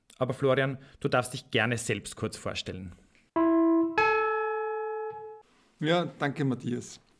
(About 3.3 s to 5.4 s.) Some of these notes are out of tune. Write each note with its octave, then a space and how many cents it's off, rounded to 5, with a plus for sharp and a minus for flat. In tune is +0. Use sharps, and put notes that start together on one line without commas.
E4 +0 C6 +15
A4 -10 G#5 +30